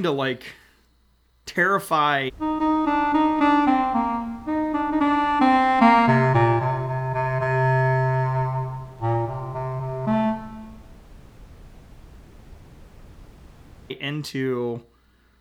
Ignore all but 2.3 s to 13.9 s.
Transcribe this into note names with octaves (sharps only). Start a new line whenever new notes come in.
D#4
D#4
D4
D#4
D4
C4
A#3
D#4
D4
D#4
D4
C4
A#3
C3
A#2
C3
C3
C3
C3
A#2
C3
C3
C3
A3